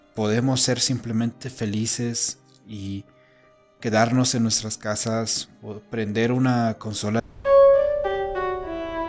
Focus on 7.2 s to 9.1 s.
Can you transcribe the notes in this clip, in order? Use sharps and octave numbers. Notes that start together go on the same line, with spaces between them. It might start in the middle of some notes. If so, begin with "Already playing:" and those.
C#5
D5
G4
F#4
E4